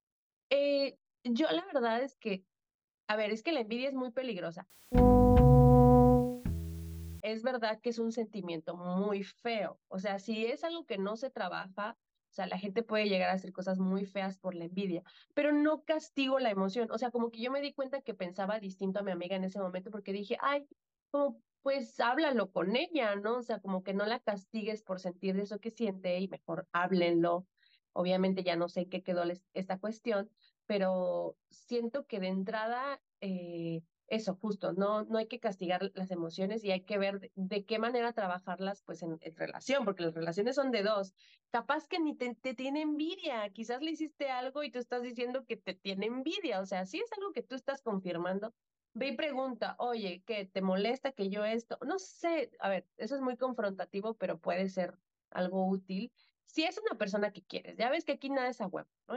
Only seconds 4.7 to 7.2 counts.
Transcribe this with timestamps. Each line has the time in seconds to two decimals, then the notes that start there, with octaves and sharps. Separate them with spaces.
4.94 A1 G2 B3
5.36 B1 C#3
6.45 E2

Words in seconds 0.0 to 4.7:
Eh, yo la verdad es que a ver, es que la envidia es muy peligrosa.